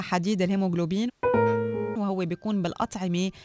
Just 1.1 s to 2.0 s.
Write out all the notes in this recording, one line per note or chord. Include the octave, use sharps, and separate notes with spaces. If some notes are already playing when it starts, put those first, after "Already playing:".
B4
A2 A#4
G#3